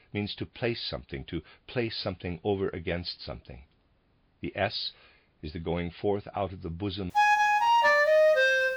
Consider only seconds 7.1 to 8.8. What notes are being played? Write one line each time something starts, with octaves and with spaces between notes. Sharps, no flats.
G#5
G#5
A#5
D5
D#5
C5